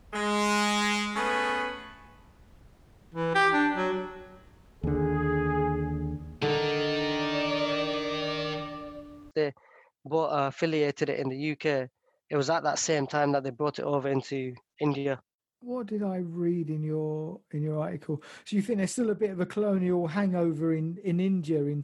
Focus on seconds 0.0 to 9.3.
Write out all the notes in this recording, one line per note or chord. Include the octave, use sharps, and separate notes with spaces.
G#3
A3 B3 C#4 G#4 B4
E3
G4
D4
F#3
D#2 D3 G#4
D3 D#3 D#4 D5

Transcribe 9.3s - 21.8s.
they bought, uh, affiliated it in the UK. It was at that same time that they brought it over into India. What did I read in your in your article? So you think there's still a bit of a colonial hangover in, in India in